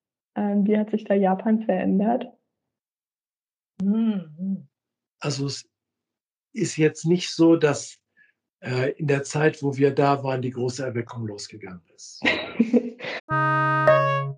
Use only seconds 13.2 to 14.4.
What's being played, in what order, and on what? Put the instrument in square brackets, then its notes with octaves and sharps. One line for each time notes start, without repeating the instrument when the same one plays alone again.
[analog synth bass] C#3 [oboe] D#4
[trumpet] C#5 [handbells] D#5